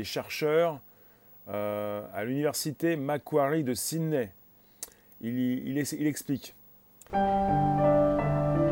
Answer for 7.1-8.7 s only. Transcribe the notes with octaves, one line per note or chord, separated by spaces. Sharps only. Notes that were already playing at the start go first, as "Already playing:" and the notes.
G3 G5
D3 G5
D5
D4 E5
D3 E5
E3 D5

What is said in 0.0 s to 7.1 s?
chercheur euh, à l'université Macquarie de Sydney, il explique